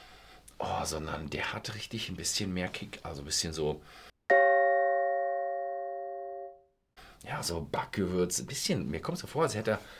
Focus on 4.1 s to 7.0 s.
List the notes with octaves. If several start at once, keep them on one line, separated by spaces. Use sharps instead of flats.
G4 C#5 F5 A#6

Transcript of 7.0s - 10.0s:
ja, so Backgewürz, ein bisschen, mir kommt es so vor, als hätte er,